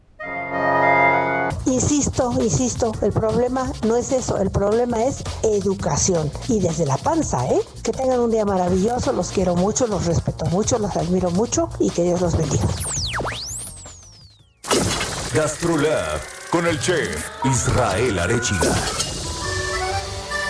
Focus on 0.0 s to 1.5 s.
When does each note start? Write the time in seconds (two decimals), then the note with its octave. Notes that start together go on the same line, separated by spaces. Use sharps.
0.20 D#5
0.23 F#2 C#3 F3 F5
0.52 D#5
0.74 D#5
0.82 F5
1.12 F#5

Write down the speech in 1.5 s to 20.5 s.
Insisto, insisto, el problema no es eso, el problema es educación. Y desde la panza, ¿eh? Que tengan un día maravilloso, los quiero mucho, los respeto mucho, los admiro mucho y que Dios los bendiga. Gastrolab con el chef Israel Arechiga.